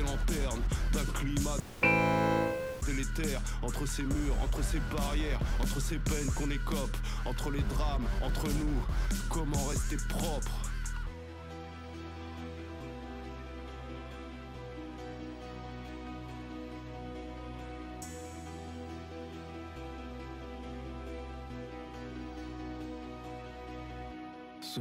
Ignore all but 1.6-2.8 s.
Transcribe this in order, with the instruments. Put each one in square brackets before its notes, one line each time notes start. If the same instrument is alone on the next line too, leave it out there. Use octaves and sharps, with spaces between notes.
[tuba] A1 [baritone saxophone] E3 [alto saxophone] C5 [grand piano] D7 E7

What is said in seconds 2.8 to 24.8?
délétère, entre ces murs, entre ces barrières, entre ces peines qu'on écope, entre les drames, entre nous, comment rester propre? Ce